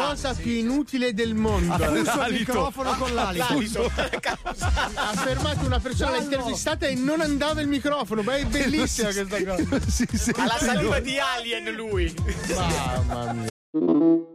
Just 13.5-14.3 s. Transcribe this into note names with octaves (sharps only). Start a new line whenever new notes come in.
D#3
F2
E2
D3
E3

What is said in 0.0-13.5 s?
La cosa più inutile del mondo. Ha fuso il microfono con l'alito. L'alito. Ha fermato una persona, l'ha intervistata e non andava il microfono. Ma è bellissima questa cosa. Sì, sì. Ha la saliva di alien lui. Mamma mia.